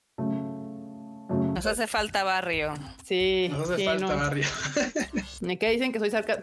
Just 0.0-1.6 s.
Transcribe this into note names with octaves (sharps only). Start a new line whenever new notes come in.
C#3 F#3 A3
F#2 C#3 F#3 A3